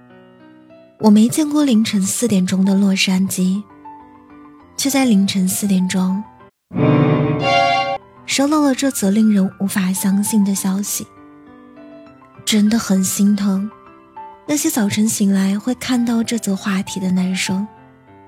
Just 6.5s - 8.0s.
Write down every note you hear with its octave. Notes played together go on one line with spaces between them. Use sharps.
F2 B2 D3 D#3
C#5 F5 G5